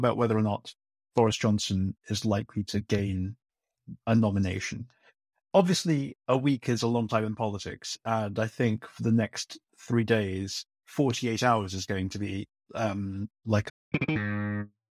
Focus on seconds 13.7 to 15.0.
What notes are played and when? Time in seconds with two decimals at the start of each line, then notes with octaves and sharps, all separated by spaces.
13.94 D3
14.01 B2
14.08 D#3
14.15 G#2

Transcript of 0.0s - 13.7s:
about whether or not Boris Johnson is likely to gain a nomination. obviously, a week is a long time in politics, and I think for the next three days, 48 hours is going to be um, like